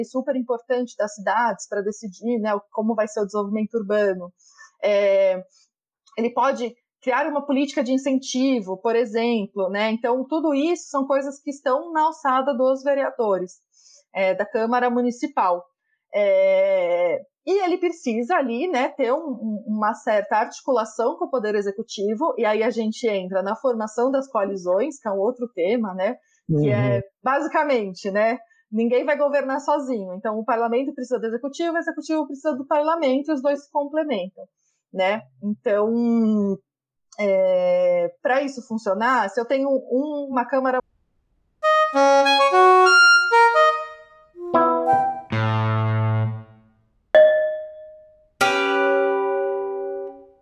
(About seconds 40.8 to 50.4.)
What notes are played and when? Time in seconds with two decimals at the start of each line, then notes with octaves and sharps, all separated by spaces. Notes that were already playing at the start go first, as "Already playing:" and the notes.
41.64 D#5
41.95 C#4
42.25 G#5
42.39 C#5
42.53 F#4
42.85 F6
43.32 A#4
43.55 D#5
44.35 F4
44.54 B3 E4
44.87 G5
45.32 A2
47.15 D#5
48.41 C#4 G4 B4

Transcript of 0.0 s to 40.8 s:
super importante das cidades para decidir, né, como vai ser o desenvolvimento urbano. É, ele pode criar uma política de incentivo, por exemplo, né? Então, tudo isso são coisas que estão na alçada dos vereadores é, da Câmara Municipal. É, e ele precisa ali, né, ter um, uma certa articulação com o Poder Executivo, e aí a gente entra na formação das coalizões, que é um outro tema, né, que é uhum. é basicamente, né, ninguém vai governar sozinho. Então, o parlamento precisa do executivo, o executivo precisa do parlamento, e os dois se complementam, né? Então, é, para isso funcionar, se eu tenho um, uma Câmara